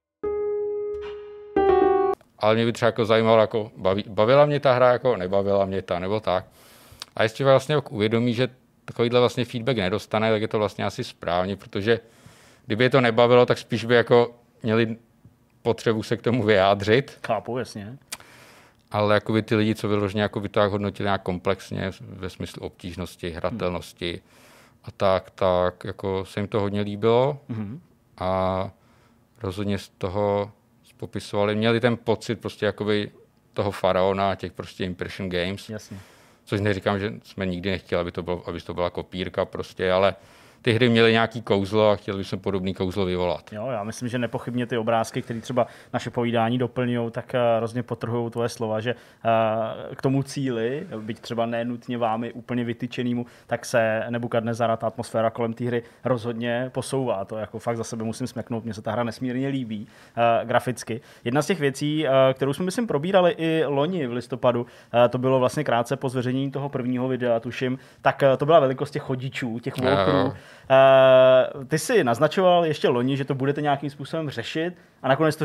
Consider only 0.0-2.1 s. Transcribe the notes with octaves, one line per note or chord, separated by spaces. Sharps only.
G#4
G4
F#4
G4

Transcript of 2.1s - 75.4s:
ale mě by třeba jako zajímalo, jako baví, bavila mě ta hra, jako nebavila mě ta, nebo tak. A jestli vlastně jako uvědomí, že takovýhle vlastně feedback nedostane, tak je to vlastně asi správně, protože kdyby je to nebavilo, tak spíš by jako měli potřebu se k tomu vyjádřit. Chápu, jasně. Ale jako by ty lidi, co vyloženě jako by to jak hodnotili nějak komplexně ve smyslu obtížnosti, hratelnosti hmm. a tak, tak jako se jim to hodně líbilo hmm. a rozhodně z toho popisovali, měli ten pocit prostě jakoby toho faraona, těch prostě impression games. Jasně. Což neříkám, že jsme nikdy nechtěli, aby to, bylo, aby to byla kopírka prostě, ale ty hry měly nějaký kouzlo a chtěli bychom podobný kouzlo vyvolat. Jo, já myslím, že nepochybně ty obrázky, které třeba naše povídání doplňují, tak uh, hrozně potrhují tvoje slova, že uh, k tomu cíli, byť třeba nenutně vámi úplně vytyčenýmu, tak se Nebukadnezara, ta atmosféra kolem té hry rozhodně posouvá. To jako fakt za sebe musím smeknout, mně se ta hra nesmírně líbí uh, graficky. Jedna z těch věcí, kterou jsme myslím probírali i loni v listopadu, to bylo vlastně krátce po zveřejnění toho prvního videa, tuším, tak to byla velikost těch chodičů, těch walkthrough. Uh, ty si naznačoval ještě loni, že to budete nějakým způsobem řešit a nakonec to